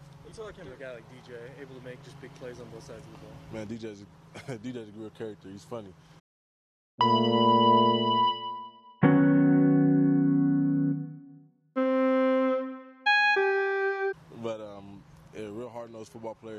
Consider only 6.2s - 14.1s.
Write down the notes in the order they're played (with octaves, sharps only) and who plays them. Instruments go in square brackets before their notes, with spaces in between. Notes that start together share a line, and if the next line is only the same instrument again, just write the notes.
[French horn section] A#2 A3 [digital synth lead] B5
[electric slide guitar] D#3 F#3 B3 C#4 F#4
[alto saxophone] C4
G#5
G4